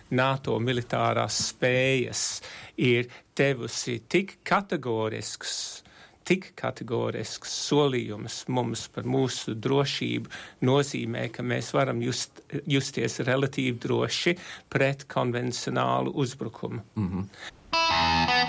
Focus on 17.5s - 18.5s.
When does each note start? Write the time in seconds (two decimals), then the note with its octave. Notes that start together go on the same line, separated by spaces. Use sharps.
17.73 E4
17.90 E2
18.28 B3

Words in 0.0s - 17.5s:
NATO militārās spējas, ir devusi tik kategorisks tik kategorisks solījums mums par mūsu drošību nozīmē, ka mēs varam just, justies relatīvi droši pret konvencionālu uzbrukumu. Mm -hmm.